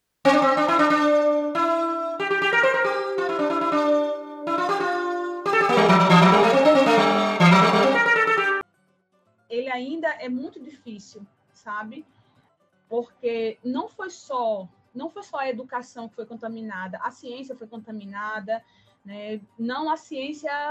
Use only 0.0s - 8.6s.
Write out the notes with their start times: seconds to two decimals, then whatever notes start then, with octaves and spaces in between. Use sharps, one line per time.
0.25 C4
0.33 D4
0.42 C4
0.57 D4
0.68 E4
0.79 D4
0.90 D4
1.55 E4
2.20 G4
2.31 G4
2.42 G4
2.53 A#4
2.63 C5
2.74 A#4
2.84 G4
3.18 F4
3.29 E4
3.39 D4
3.50 E4
3.61 E4
3.72 D4
4.47 E4
4.58 F4
4.69 G4
4.80 F4
5.46 G4
5.53 A4
5.61 G4
5.69 A#3
5.77 G3
5.89 F3
6.00 F3
6.10 E3
6.21 F3
6.32 G3
6.43 A3
6.53 C4
6.65 D4
6.75 C4
6.86 A3
6.97 G3
7.40 E3
7.51 F3
7.62 G3
7.73 G3
7.83 C4
7.94 A#4
8.06 A#4
8.16 A4
8.27 A4
8.37 G4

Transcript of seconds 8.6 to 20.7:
ele ainda é muito difícil, sabe? Porque não foi só não foi só a educação que foi contaminada, a ciência foi contaminada, né? Não a ciência